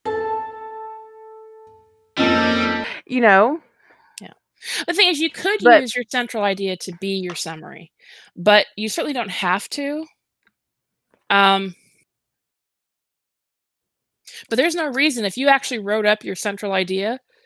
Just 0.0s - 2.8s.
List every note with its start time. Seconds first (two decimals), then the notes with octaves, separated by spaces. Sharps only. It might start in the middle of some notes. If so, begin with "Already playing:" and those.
0.05 A4 A5
2.18 F2 G3 A#3 C#4 D#4 A4